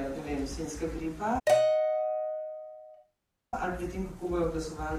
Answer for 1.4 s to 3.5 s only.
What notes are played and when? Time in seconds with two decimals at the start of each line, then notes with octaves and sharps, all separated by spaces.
1.47 D#5 F#5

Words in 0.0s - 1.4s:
ne vem, svinska gripa,